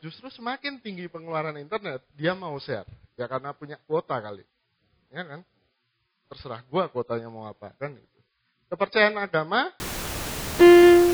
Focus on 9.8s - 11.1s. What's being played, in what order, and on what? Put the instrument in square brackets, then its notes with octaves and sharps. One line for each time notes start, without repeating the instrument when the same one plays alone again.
[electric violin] F4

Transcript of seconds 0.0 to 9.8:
justru semakin tinggi pengeluaran internet, dia mau share. Ya karena punya kuota kali. Ya kan? Terserah gua kuotanya mau apa. Kan itu. Kepercayaan agama